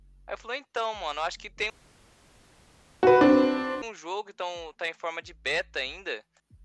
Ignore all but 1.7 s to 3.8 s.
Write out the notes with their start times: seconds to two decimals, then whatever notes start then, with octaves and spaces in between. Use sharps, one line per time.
3.03 F#4 B4
3.21 C4 D4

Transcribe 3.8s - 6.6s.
um jogo, então tá em forma de beta ainda.